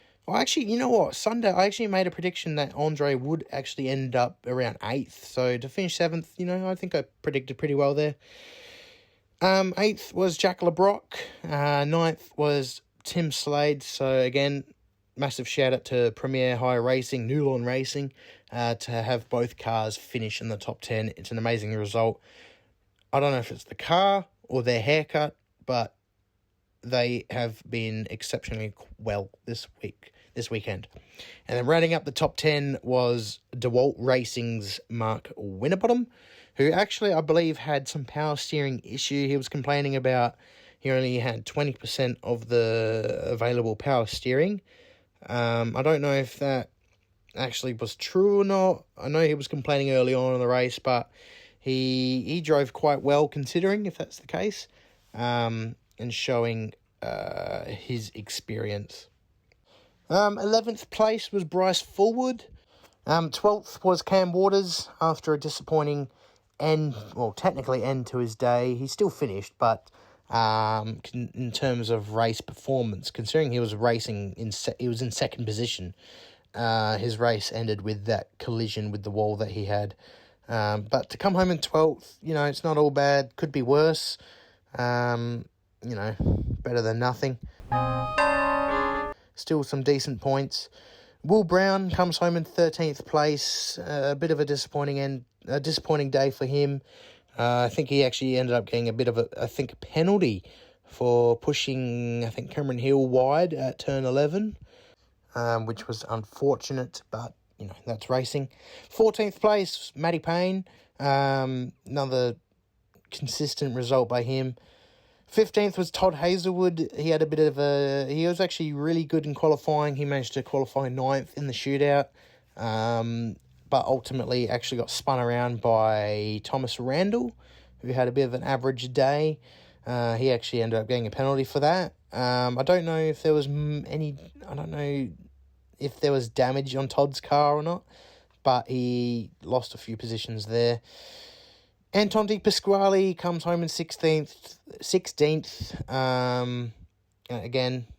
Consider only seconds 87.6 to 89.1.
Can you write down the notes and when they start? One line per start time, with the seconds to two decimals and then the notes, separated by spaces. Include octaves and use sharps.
87.72 B2 C4 D#5 G#5
88.18 C#4 D5 A5 B5 C6 A6
88.68 D4 G#4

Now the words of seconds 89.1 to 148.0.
Still some decent points. Will Brown comes home in 13th place. Uh, a bit of a disappointing end, a disappointing day for him. Uh, I think he actually ended up getting a bit of a, I think, penalty for pushing, I think, Cameron Hill wide at turn 11, um, which was unfortunate, but, you know, that's racing. 14th place, Matty Payne. Um, another consistent result by him. 15th was Todd Hazelwood. He had a bit of a. He was actually really good in qualifying. He managed to qualify ninth in the shootout, um, but ultimately actually got spun around by Thomas Randall, who had a bit of an average day. Uh, he actually ended up getting a penalty for that. Um, I don't know if there was any. I don't know if there was damage on Todd's car or not, but he lost a few positions there. Anton De Pasquale comes home in 16th. 16th. Um, again,